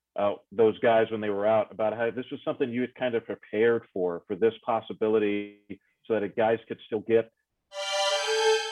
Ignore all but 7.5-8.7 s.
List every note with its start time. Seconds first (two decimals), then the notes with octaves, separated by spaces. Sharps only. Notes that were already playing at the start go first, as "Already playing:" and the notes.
7.69 D5 G5 B5 F6 G6
8.07 A4 G#5 G6